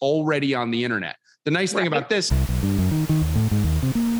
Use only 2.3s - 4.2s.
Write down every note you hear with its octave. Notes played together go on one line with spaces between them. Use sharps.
C2
B1
G2
F#2
D#3
D#3
D#2
A2
G#2
D#2
C3
A#3